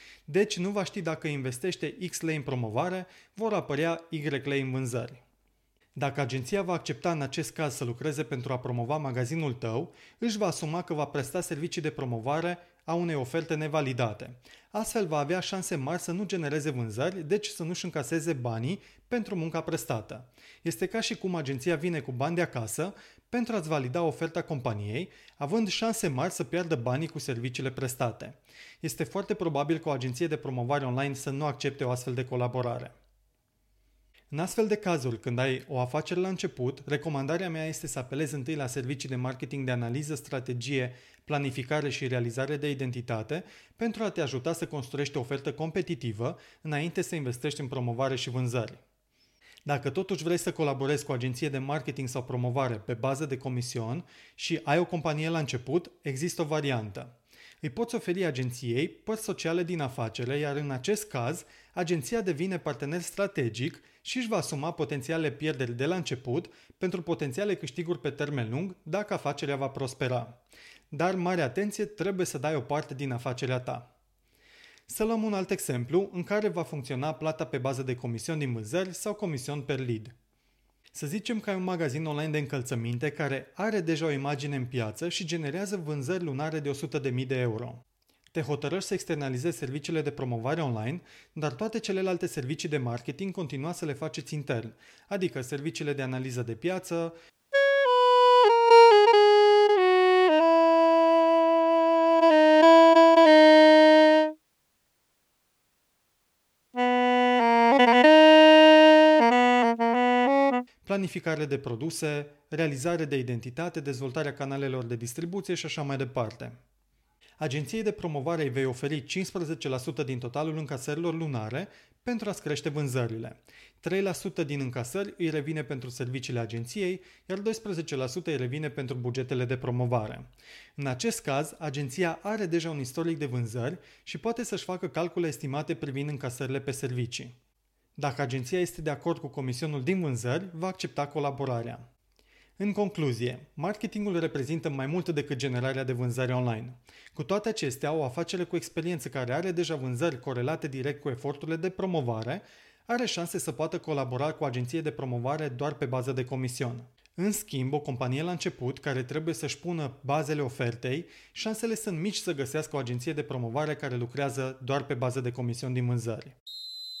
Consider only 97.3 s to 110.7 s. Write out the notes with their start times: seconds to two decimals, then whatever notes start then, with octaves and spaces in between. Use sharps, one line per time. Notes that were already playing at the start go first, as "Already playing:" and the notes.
97.54 C#5
97.85 B4
98.44 G#4
98.49 A#4
98.70 A#4
98.91 G#4
99.06 A#4
99.13 G#4
99.69 G#4
99.77 F#4
100.29 D#4
100.40 E4
102.21 E4
102.30 D#4
102.62 E4
102.95 E4
103.16 E4
103.26 D#4
106.76 B3
107.40 A#3
107.72 C#4
107.79 B3
107.86 A#3
107.93 B3
108.03 D#4
109.20 A#3
109.31 B3
109.63 A#3
109.79 A#3
109.94 B3
110.27 C#4
110.51 B3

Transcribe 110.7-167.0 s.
planificare de produse, realizare de identitate, dezvoltarea canalelor de distribuție și așa mai departe. Agenției de promovare îi vei oferi 15% din totalul încasărilor lunare pentru a-ți crește vânzările. 3% din încasări îi revine pentru serviciile agenției, iar 12% îi revine pentru bugetele de promovare. În acest caz, agenția are deja un istoric de vânzări și poate să-și facă calcule estimate privind încasările pe servicii. Dacă agenția este de acord cu comisionul din vânzări, va accepta colaborarea. În concluzie, marketingul reprezintă mai mult decât generarea de vânzări online. Cu toate acestea, o afacere cu experiență care are deja vânzări corelate direct cu eforturile de promovare are șanse să poată colabora cu agenție de promovare doar pe bază de comision. În schimb, o companie la început, care trebuie să-și pună bazele ofertei, șansele sunt mici să găsească o agenție de promovare care lucrează doar pe bază de comision din vânzări.